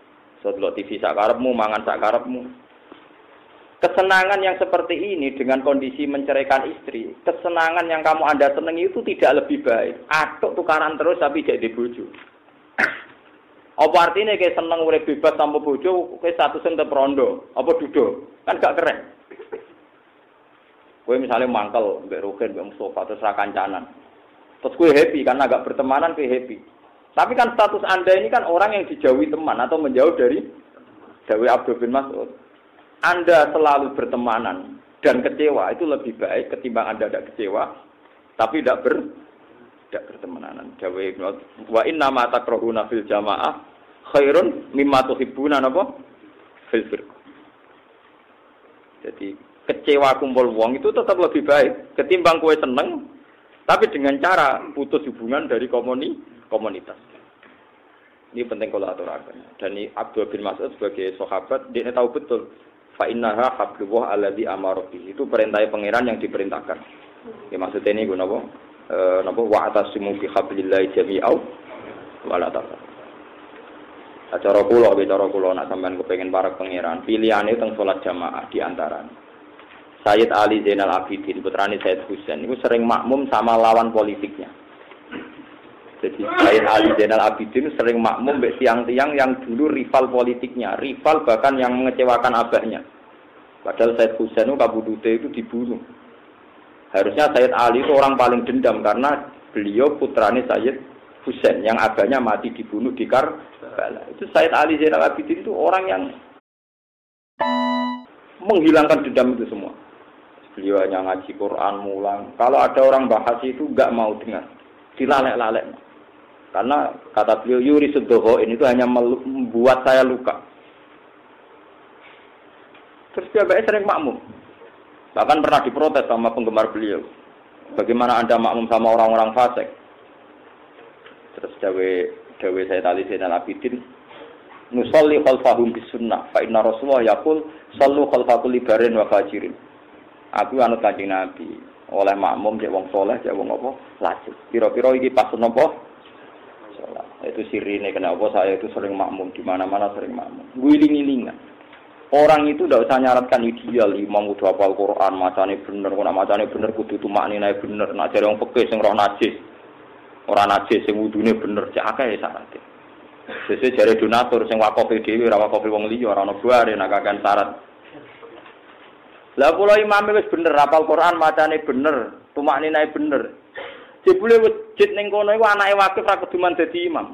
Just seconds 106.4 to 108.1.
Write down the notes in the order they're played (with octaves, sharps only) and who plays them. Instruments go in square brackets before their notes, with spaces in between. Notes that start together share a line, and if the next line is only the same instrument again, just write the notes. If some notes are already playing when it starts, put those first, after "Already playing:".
[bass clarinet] B3 [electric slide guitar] D5 E5 A5 [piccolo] B5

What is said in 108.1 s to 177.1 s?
menghilangkan dendam itu semua. Beliau hanya ngaji Quran mulang. Kalau ada orang bahas itu nggak mau dengar, dilalek-lalek. Karena kata beliau Yuri Sudoho ini itu hanya membuat saya luka. Terus dia sering makmum. Bahkan pernah diprotes sama penggemar beliau. Bagaimana anda makmum sama orang-orang fasik? Terus dawe dawe saya tali saya Abidin nusolli khalfahum bis sunnah fa inna rasulullah yaqul sallu khalfa kulli barin wa fajirin aku anut kanjeng nabi oleh makmum cek wong soleh cek wong apa lajeng pira-pira iki pas. Itu sirine kenapa saya itu sering makmum di mana-mana sering makmum. Guling-gilingan. Orang itu tidak usah nyaratkan ideal, imam udah hafal Quran, macane bener, kok macane bener kudu itu maknine bener, nak jare wong pekeh sing roh najis. Ora najis sing wudune bener, cak akeh ya syaratnya. Sesuai jari donatur sing wakaf dhewe ora wakaf wong liya ora ana bare nak kakan syarat. Lah kula imame wis bener apal Quran macane bener, tumakninae bener. Jebule wujud ning kono iku anake wakif ra keduman dadi imam.